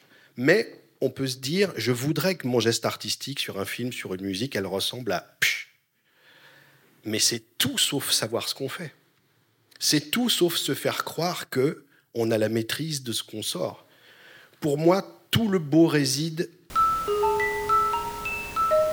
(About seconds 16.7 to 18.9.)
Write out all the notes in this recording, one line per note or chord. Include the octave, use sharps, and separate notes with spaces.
E6
G#4
A5
B6
E6
A#5
E7
E6
D#5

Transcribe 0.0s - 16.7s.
Mais on peut se dire, je voudrais que mon geste artistique sur un film, sur une musique, elle ressemble à. Mais c'est tout sauf savoir ce qu'on fait. C'est tout sauf se faire croire que on a la maîtrise de ce qu'on sort. Pour moi, tout le beau réside